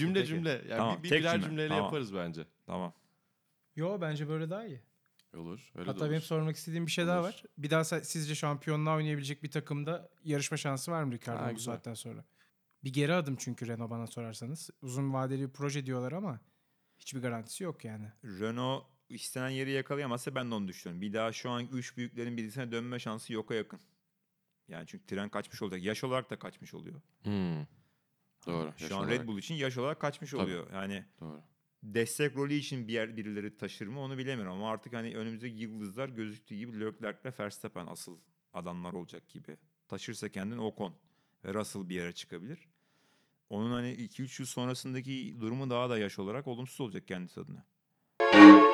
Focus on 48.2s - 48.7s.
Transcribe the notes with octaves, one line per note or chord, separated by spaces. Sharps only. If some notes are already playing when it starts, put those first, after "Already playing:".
Already playing: F4 A4 C#5
G2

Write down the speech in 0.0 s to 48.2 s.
cümle Peki. cümle. Yani Tamam, bir, bir tek birer cümle. cümleyle Tamam. yaparız bence. Tamam. Yo bence böyle daha iyi. Olur. Öyle de Hatta olur. benim sormak istediğim bir şey daha Olur. var. Bir daha sizce şampiyonluğa oynayabilecek bir takımda yarışma şansı var mı Ricardo'nun bu saatten sonra? Bir geri adım çünkü Renault bana sorarsanız. Uzun vadeli bir proje diyorlar ama hiçbir garantisi yok yani. Renault istenen yeri yakalayamazsa ben de onu düşünüyorum. Bir daha şu an üç büyüklerin birisine dönme şansı yoka yakın. Yani çünkü tren kaçmış olacak. Yaş olarak da kaçmış oluyor. Hmm. Doğru. Şu an olarak. Red Bull için yaş olarak kaçmış Tabii. oluyor. Yani Doğru. Destek rolü için bir yer birileri taşır mı onu bilemiyorum. Ama artık hani önümüzdeki yıldızlar gözüktüğü gibi Leclerc'le Verstappen asıl adamlar olacak gibi. Taşırsa kendini Ocon ve Russell bir yere çıkabilir. Onun hani 2-3 yıl sonrasındaki durumu daha da yaş olarak olumsuz olacak kendisi adına.